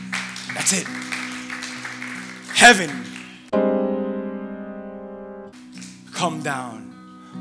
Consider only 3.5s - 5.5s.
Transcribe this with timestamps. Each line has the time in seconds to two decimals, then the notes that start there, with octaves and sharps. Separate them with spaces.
3.53 G3 G#3 C4 D4 D#5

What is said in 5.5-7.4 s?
come down.